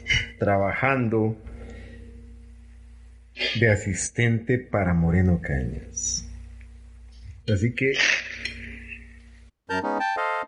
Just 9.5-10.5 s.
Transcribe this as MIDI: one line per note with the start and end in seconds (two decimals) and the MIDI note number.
9.70 9.79 42
9.70 9.79 70
9.70 9.79 81
9.70 9.79 82
9.70 9.79 91
9.83 9.98 56
9.83 9.98 59
9.83 9.98 61
9.83 9.98 63
10.00 10.16 79
10.00 10.16 81
10.17 10.42 69
10.17 10.42 72
10.17 10.42 75
10.17 10.42 77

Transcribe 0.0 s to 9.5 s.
trabajando de asistente para Moreno Cañas? Así que